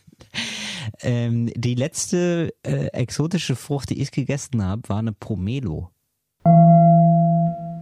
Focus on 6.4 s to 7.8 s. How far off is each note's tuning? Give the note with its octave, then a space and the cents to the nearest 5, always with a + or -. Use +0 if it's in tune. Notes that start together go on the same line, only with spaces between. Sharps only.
E3 +0 F5 -35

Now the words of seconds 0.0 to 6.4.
ähm, die letzte äh, exotische Frucht, die ich gegessen habe, war eine Pomelo.